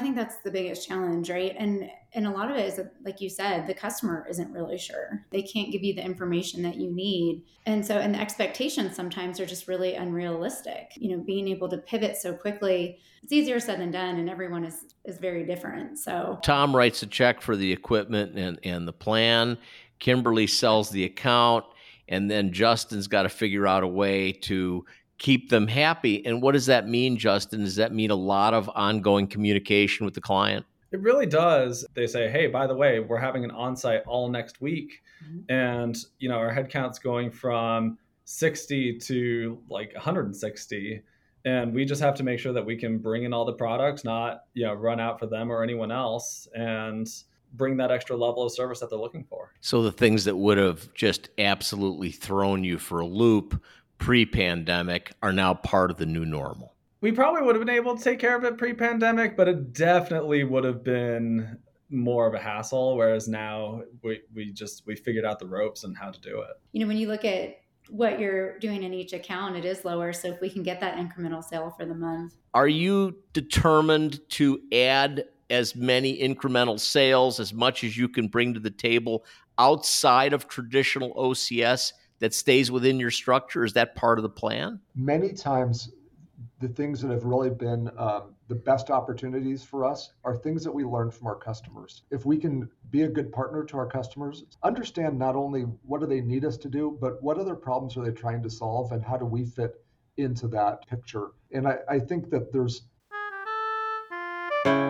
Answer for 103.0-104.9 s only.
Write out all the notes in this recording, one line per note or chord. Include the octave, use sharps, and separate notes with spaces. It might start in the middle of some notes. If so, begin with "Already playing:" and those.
G#4
G4
A4
F4
D5
C#3 E4 C#5 G5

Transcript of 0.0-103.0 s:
I think that's the biggest challenge, right? And and a lot of it is like you said, the customer isn't really sure. They can't give you the information that you need. And so and the expectations sometimes are just really unrealistic. You know, being able to pivot so quickly, it's easier said than done and everyone is is very different. So Tom writes a check for the equipment and, and the plan. Kimberly sells the account and then Justin's got to figure out a way to keep them happy. And what does that mean, Justin? Does that mean a lot of ongoing communication with the client? It really does. They say, "Hey, by the way, we're having an on-site all next week," mm-hmm. and you know our headcount's going from 60 to like 160, and we just have to make sure that we can bring in all the products, not you know run out for them or anyone else, and bring that extra level of service that they're looking for. So the things that would have just absolutely thrown you for a loop pre pandemic are now part of the new normal? We probably would have been able to take care of it pre pandemic, but it definitely would have been more of a hassle. Whereas now we, we just we figured out the ropes and how to do it. You know, when you look at what you're doing in each account, it is lower. So if we can get that incremental sale for the month. Are you determined to add as many incremental sales as much as you can bring to the table outside of traditional OCS that stays within your structure? Is that part of the plan? Many times, the things that have really been um, the best opportunities for us are things that we learn from our customers. If we can be a good partner to our customers, understand not only what do they need us to do, but what other problems are they trying to solve and how do we fit into that picture. And I, I think that there's